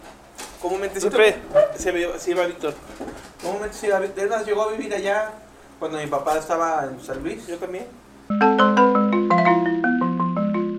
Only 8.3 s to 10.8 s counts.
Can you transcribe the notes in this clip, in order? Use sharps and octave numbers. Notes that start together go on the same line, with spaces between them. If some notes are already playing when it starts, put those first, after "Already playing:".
Already playing: G#3
C4 A4 A5
G#3 C5 C6
C4 B4 B5
G#3
F4
F3 F5
E5
E4 F4 F5
E4
B3
F3
F3
G#3
F4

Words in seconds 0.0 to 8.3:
Comúnmente siempre se, ve- se iba Víctor. Comúnmente sí, David es más, llegó a vivir allá cuando mi papá estaba en San Luis. Yo también.